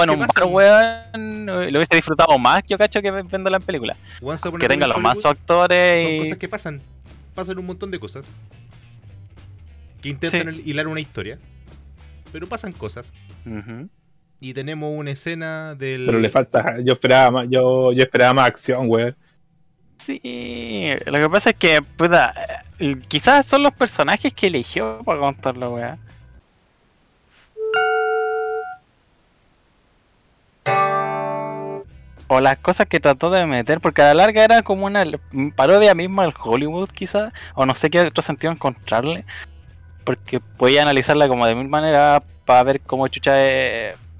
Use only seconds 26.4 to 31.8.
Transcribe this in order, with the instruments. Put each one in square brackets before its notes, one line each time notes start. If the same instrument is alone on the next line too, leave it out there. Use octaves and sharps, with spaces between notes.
[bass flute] A4
[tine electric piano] F#5 F6
[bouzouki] D3 G3 A3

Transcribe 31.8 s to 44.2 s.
O las cosas que trató de meter, porque a la larga era como una parodia misma al Hollywood, quizás, o no sé qué otro sentido encontrarle. Porque podía analizarla como de mil maneras para ver cómo chucha es